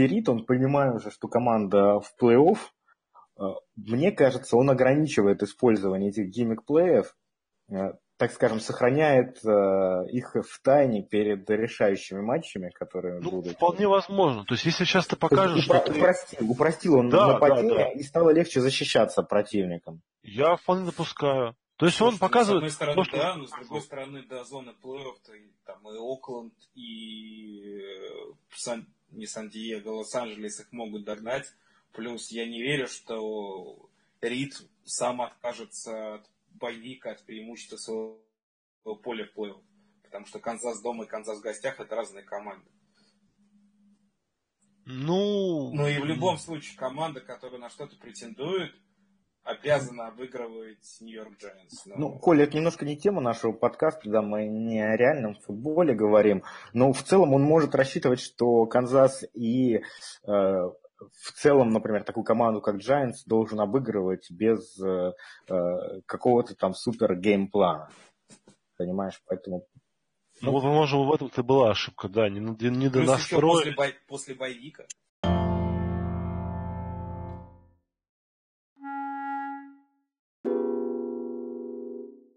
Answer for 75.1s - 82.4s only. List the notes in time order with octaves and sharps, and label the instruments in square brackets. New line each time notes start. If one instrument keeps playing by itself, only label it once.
[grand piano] D#1 F2 A3 D5 F5 G7
[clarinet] C#4
[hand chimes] B3 C#4 F4 G4 G#4 B4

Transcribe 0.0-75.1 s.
Рид, он, понимая уже, что команда в плей-офф, э, мне кажется, он ограничивает использование этих гиммик-плеев, э, так скажем, сохраняет э, их в тайне перед решающими матчами, которые Ну, будут. вполне возможно. То есть, если сейчас ты покажешь, что ты... упростил, упростил он Да, нападение, да, да. и стало легче защищаться противникам. Я вполне допускаю. То есть он Слушайте, показывает... С одной стороны, то, что- да, но с другой стороны, до зоны плей-офф и, там и Окленд, и э, Сан- не Сан-Диего, Лос-Анджелес их могут догнать. Плюс я не верю, что Рид сам откажется от bye week а, от преимущества своего поля в плей-офф. Потому что Канзас дома и Канзас в гостях это разные команды. Ну... Ну и в любом случае команда, которая на что-то претендует, обязана обыгрывать Нью-Йорк Джайанс. Ну, Коля, это немножко не тема нашего подкаста, да, мы не о реальном футболе говорим, но в целом он может рассчитывать, что Канзас и э, в целом, например, такую команду, как Giants, должен обыгрывать без э, э, какого-то там супер геймплана. Понимаешь, поэтому Ну, вот, возможно, в этом-то была ошибка, да, не, не, не еще донастроили. после, bye- после bye week а